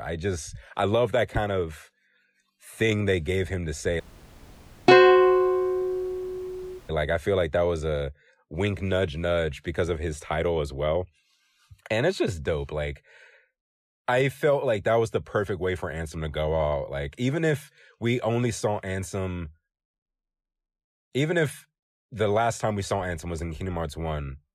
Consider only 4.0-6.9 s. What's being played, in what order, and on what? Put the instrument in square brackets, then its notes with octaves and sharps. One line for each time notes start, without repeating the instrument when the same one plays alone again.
[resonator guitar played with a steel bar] F#4 C5